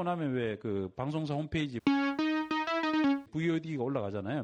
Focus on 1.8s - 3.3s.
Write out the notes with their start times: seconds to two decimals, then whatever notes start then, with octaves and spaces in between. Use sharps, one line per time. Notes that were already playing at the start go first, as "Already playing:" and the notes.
1.87 C#4
2.19 D#4
2.51 D#4
2.67 E4
2.83 D#4
2.93 D#4
3.04 C#4